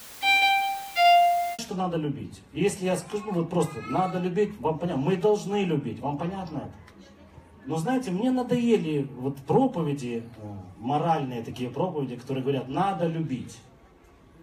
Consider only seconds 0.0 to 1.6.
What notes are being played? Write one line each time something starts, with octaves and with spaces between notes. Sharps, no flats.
G5
F5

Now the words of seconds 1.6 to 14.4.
что надо любить. Если я скажу, ну, вот просто, надо любить, вам понятно, мы должны любить, вам понятно это? Но знаете, мне надоели вот проповеди, э, моральные такие проповеди, которые говорят, надо любить.